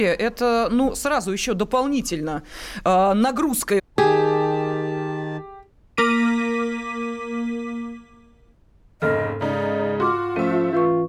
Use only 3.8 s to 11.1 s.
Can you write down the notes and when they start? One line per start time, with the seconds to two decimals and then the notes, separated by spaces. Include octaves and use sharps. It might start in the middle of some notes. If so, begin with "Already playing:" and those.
3.98 D#3 G4 G#4 A5
5.97 A#3 A#4 D6 B6 D#7
9.02 F1 G#2 C#3 A#3 A4 D#5 F6
9.41 C#3 G#3 D#4 D5
10.00 F4 F#4 C6 D6 F6
10.36 F3 A3 C#4 E5
10.73 E3 F4 B4 C#6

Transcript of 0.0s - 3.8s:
это, ну, сразу еще дополнительно э, нагрузкой